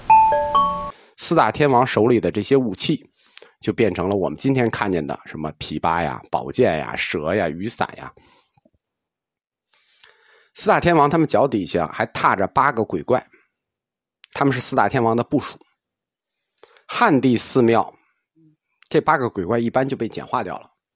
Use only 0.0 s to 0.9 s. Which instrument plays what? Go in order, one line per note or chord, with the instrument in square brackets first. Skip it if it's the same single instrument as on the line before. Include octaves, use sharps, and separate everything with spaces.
[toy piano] A5
D5
C#6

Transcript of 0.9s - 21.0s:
四大天王手里的这些武器就变成了我们今天看见的什么琵琶呀、宝剑呀、蛇呀、雨伞呀。四大天王他们脚底下还踏着八个鬼怪。他们是四大天王的部属。汉地寺庙这八个鬼怪一般就被简化掉了，